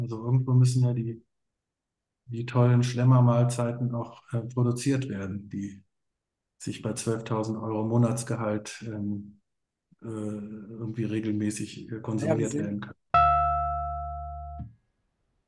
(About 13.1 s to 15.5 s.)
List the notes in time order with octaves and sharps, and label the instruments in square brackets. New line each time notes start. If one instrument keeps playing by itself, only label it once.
[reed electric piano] D2 F5 E6